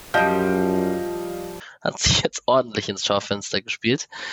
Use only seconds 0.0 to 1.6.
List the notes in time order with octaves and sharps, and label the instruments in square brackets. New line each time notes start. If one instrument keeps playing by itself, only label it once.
[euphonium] F#2 [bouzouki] F3 G3 [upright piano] D#5 F5 G6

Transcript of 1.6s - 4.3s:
hat sich jetzt ordentlich ins Schaufenster gespielt